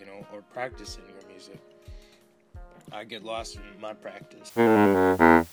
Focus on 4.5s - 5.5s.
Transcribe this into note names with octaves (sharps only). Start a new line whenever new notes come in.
A#2
A2
G#2
G2
F#2
E2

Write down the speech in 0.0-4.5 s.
know, or practicing your music? I get lost in my practice,